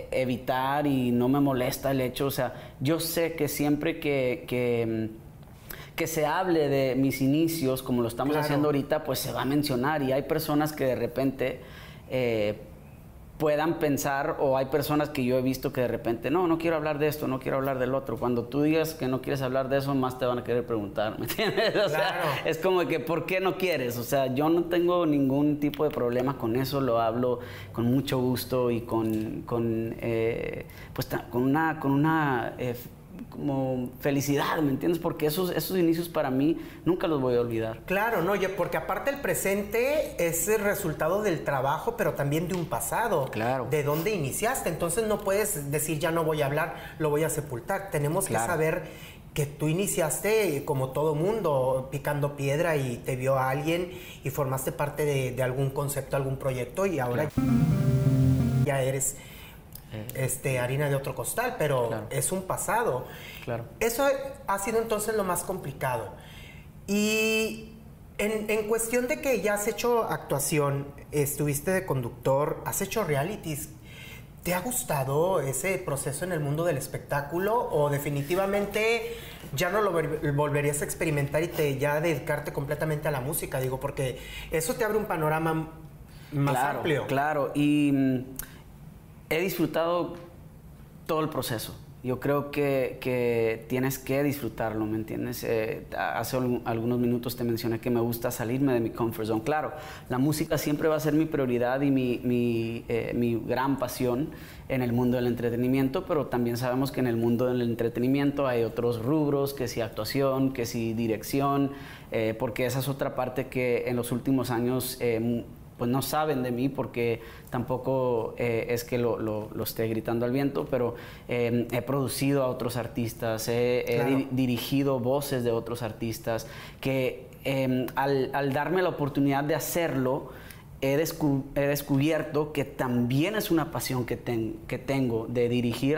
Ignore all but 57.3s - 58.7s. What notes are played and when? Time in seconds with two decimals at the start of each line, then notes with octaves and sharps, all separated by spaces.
57.37 C3 C4
57.48 A#3
57.55 D2
57.60 D#3
57.71 C3 G3
57.88 D2
58.05 C3
58.22 F2
58.39 C3 A#3